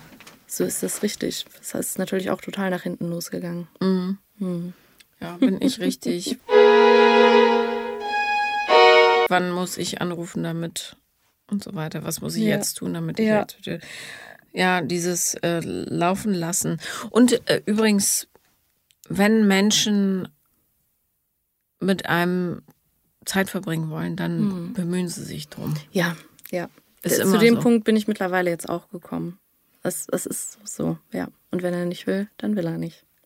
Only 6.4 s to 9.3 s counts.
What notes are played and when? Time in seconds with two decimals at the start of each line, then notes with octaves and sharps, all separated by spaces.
6.50 A#3 G#4 A#4 B4
8.04 G#5
8.68 F#4 A#4 D#5 F#5